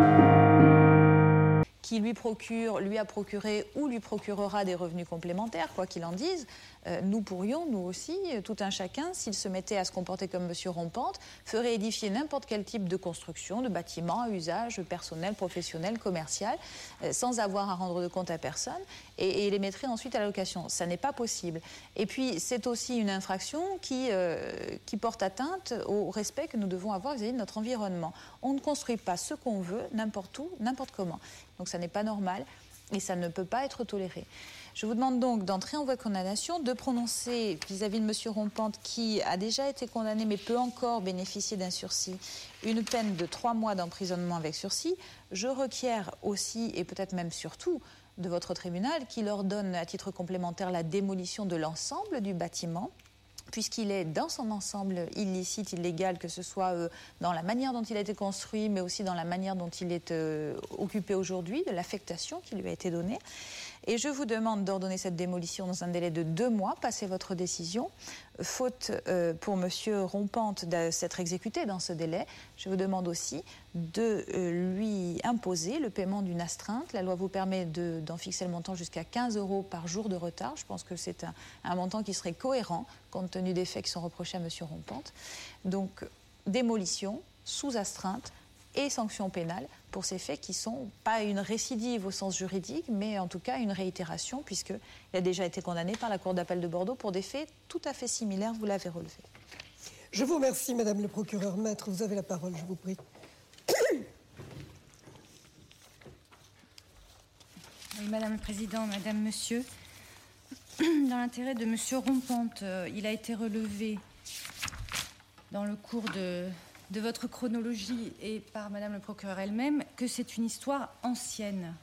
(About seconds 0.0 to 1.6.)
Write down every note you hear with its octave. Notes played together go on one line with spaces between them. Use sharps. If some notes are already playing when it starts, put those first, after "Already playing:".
Already playing: G#2 D#3 F5
D#3
D#3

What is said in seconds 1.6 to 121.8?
qui lui procure, lui a procuré ou lui procurera des revenus complémentaires, quoi qu'il en dise, euh, nous pourrions, nous aussi, euh, tout un chacun, s'il se mettait à se comporter comme M. Rompante, ferait édifier n'importe quel type de construction, de bâtiment à usage personnel, professionnel, commercial, euh, sans avoir à rendre de compte à personne, et, les mettrait ensuite à la location. Ça n'est pas possible. Et puis, c'est aussi une infraction qui, qui porte atteinte au respect que nous devons avoir vis-à-vis de notre environnement. On ne construit pas ce qu'on veut, n'importe où, n'importe comment. Donc ça n'est pas normal et ça ne peut pas être toléré. Je vous demande donc d'entrer en voie de condamnation, de prononcer vis-à-vis de M. Rompante, qui a déjà été condamné mais peut encore bénéficier d'un sursis, une peine de trois mois d'emprisonnement avec sursis. Je requiers aussi, et peut-être même surtout, de votre tribunal qu'il ordonne à titre complémentaire la démolition de l'ensemble du bâtiment puisqu'il est dans son ensemble illicite, illégal, que ce soit euh, dans la manière dont il a été construit, mais aussi dans la manière dont il est euh, occupé aujourd'hui, de l'affectation qui lui a été donnée. Et je vous demande d'ordonner cette démolition dans un délai de deux mois, passez votre décision. Faute euh, pour Monsieur Rompante de s'être exécuté dans ce délai, je vous demande aussi de euh, lui imposer le paiement d'une astreinte. La loi vous permet d'en fixer le montant jusqu'à 15 euros par jour de retard. Je pense que c'est un, un, montant qui serait cohérent compte tenu des faits qui sont reprochés à Monsieur Rompante. Donc, démolition sous astreinte et sanctions pénales pour ces faits qui sont pas une récidive au sens juridique, mais en tout cas une réitération, puisqu'il a déjà été condamné par la Cour d'appel de Bordeaux pour des faits tout à fait similaires, vous l'avez relevé. Je vous remercie, Madame le procureur. Maître, vous avez la parole, je vous prie. Madame le Président, Madame, Monsieur, dans l'intérêt de Monsieur Rompante, euh, il a été relevé dans le cours de de votre chronologie et par Madame le procureur elle-même que c'est une histoire ancienne.